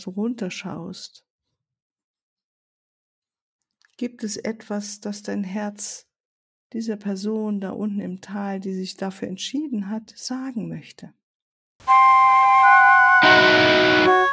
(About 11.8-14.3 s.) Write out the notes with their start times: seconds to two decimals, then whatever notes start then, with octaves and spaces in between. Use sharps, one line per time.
11.88 G5 C6
12.64 F#5
13.23 D#4 E4 F#4
14.05 F#4 C#5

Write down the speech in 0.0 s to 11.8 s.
so runterschaust? Gibt es etwas, das dein Herz dieser Person da unten im Tal, die sich dafür entschieden hat, sagen möchte?